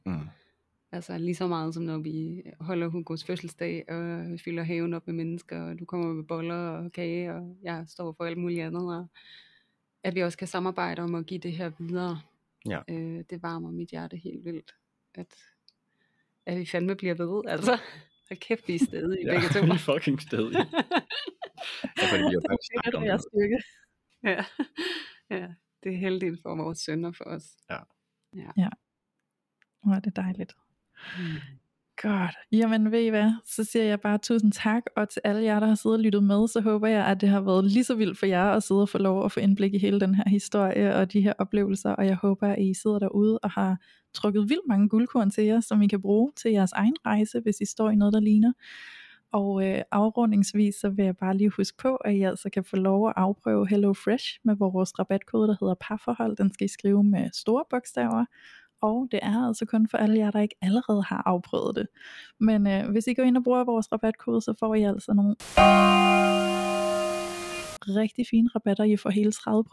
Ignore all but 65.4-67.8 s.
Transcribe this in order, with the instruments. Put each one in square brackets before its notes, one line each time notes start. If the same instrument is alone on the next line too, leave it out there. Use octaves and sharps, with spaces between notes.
[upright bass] G3 [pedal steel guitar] F4 [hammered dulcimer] D#5 [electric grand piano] F#5 G5 C#6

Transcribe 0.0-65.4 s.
Mm. Altså lige så meget som når vi holder Hugos fødselsdag, og fylder haven op med mennesker, og du kommer med boller og kage, og jeg står for alt muligt andet, og at vi også kan samarbejde om at give det her videre. Ja. Øh, det varmer mit hjerte helt vildt, at, at vi fandme bliver ved, altså. Hold kæft, vi er stedige ja, begge to. vi er fucking stedige. ja, fordi vi har faktisk er om det. ja. ja, det er heldigt for vores sønner for os. Hvor er det dejligt. Godt. Jamen ved I hvad, så siger jeg bare tusind tak, og til alle jer, der har siddet og lyttet med, så håber jeg, at det har været lige så vildt for jer at sidde og få lov at få indblik i hele den her historie og de her oplevelser, og jeg håber, at I sidder derude og har trukket vildt mange guldkorn til jer, som I kan bruge til jeres egen rejse, hvis I står i noget, der ligner. Og øh, afrundingsvis, så vil jeg bare lige huske på, at I altså kan få lov at afprøve Hello Fresh med vores rabatkode, der hedder parforhold. Den skal I skrive med store bogstaver, og det er altså kun for alle jer, der ikke allerede har afprøvet det. Men øh, hvis I går ind og bruger vores rabatkode, så får I altså nogle